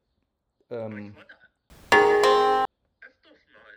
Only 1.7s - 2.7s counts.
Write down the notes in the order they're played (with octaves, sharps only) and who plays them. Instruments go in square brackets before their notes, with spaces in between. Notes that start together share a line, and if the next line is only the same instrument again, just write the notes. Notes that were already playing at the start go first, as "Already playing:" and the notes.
[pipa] D#3 [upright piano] G#4
[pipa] C4